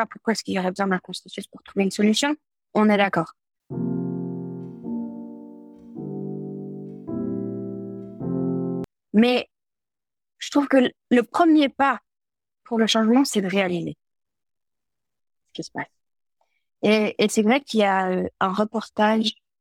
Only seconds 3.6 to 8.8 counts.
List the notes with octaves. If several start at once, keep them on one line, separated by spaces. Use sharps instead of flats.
C3 F3 A#3
F#3 A#3 D4
D3 G3 B3 E4
A#2 G3 C4 E4
C3 F3 A3 C4 F4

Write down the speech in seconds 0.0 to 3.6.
pourquoi est-ce qu'il y aurait besoin d'un consensus pour trouver une solution. On est d'accord.